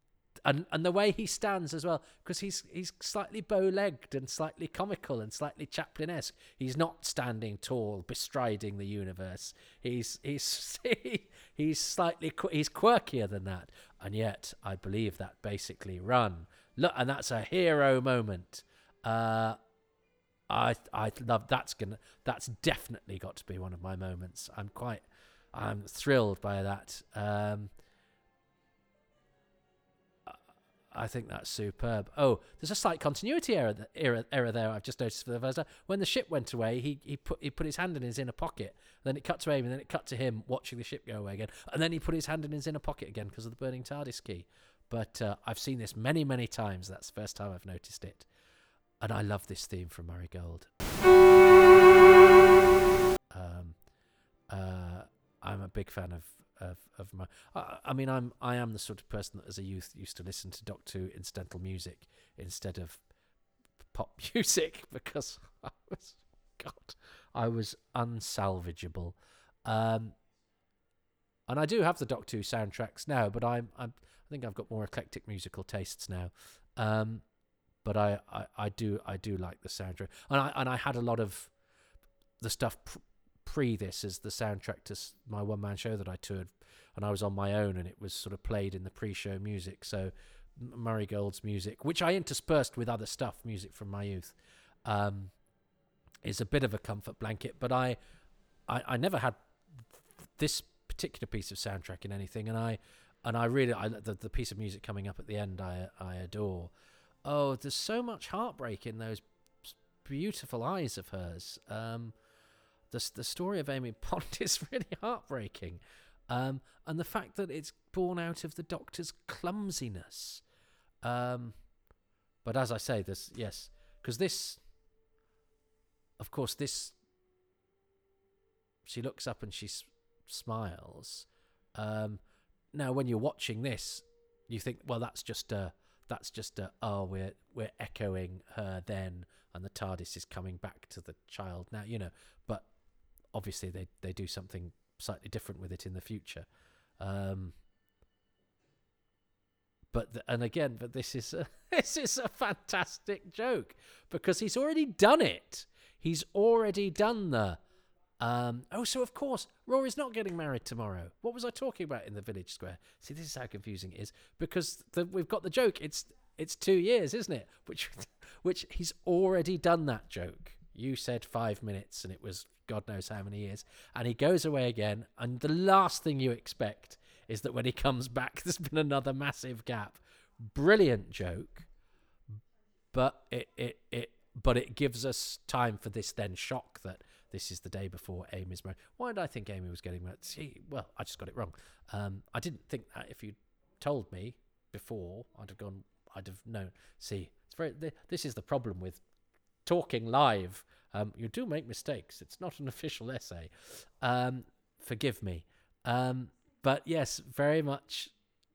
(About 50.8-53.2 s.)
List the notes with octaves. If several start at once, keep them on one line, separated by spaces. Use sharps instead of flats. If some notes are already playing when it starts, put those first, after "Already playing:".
G3 F#4